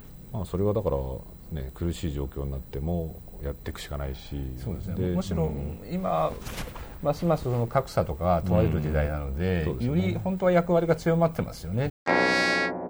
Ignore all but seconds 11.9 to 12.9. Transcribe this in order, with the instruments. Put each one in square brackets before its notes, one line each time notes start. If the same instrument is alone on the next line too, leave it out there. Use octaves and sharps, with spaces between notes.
[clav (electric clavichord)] B1 F2 [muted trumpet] C#4